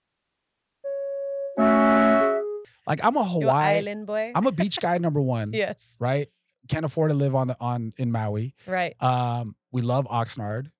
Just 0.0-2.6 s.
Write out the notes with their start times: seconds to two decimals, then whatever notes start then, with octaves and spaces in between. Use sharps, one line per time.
0.84 C#5
1.58 A3 C#4 F#4 E5
2.21 G#4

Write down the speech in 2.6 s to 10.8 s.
Like I'm a Hawaii. island boy? I'm a beach guy number one. yes. Right. Can't afford to live on the on in Maui. Right. Um, we love Oxnard.